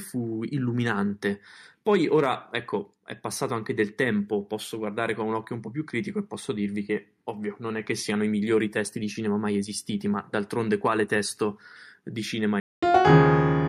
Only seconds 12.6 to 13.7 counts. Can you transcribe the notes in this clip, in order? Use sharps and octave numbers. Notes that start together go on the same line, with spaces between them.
F4
F#4
D#2 C#3 F3 G#4